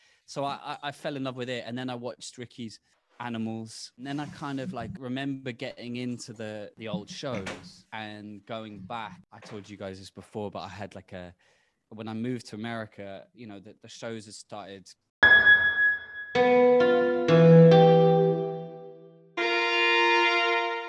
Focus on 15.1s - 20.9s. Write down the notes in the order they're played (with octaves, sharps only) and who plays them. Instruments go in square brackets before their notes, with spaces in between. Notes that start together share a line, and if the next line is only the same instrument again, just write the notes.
[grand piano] G#6
[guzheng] B3
F4
E3
G4
[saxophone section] F4 A#4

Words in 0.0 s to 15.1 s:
so I, I fell in love with it, and then I watched Ricky's Animals, and then I kind of like remember getting into the the old shows and going back. I told you guys this before, but I had like a when I moved to America, you know, the, the shows had started